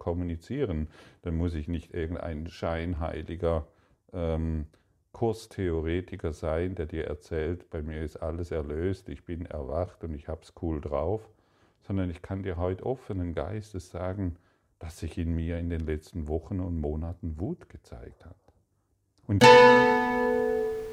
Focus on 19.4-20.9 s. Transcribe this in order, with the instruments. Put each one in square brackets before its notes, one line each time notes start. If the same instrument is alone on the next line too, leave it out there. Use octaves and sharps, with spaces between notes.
[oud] B3 A4